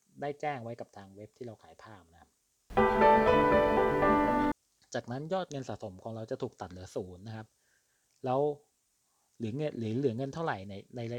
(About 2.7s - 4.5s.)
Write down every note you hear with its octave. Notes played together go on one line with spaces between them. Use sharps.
A3 G4 B4
A3
A4 D5
A3
B4 E5
D3
A3 A4 D5
A3
G4 B4
D3
D4 G4
A3
B3 D4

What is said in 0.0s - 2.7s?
ได้แจ้งไว้กับทางเว็บที่เราขายภาพนะครับ